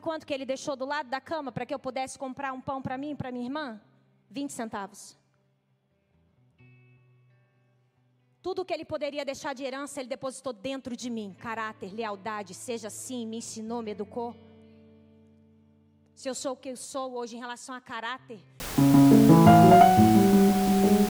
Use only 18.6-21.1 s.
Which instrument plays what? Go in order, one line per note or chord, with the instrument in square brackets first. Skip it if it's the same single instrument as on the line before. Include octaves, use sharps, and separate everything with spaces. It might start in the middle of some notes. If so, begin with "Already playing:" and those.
[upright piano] C#3
C#3
A3
E3
A2 F5
F#3
F5
F#3 F#5
A2
G3
G3
G3
G3
G#3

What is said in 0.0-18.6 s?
quanto que ele deixou do lado da cama para que eu pudesse comprar um pão para mim e para minha irmã? 20 centavos. Tudo que ele poderia deixar de herança, ele depositou dentro de mim. Caráter, lealdade, seja assim, me ensinou, me educou. Se eu sou o que eu sou hoje em relação a caráter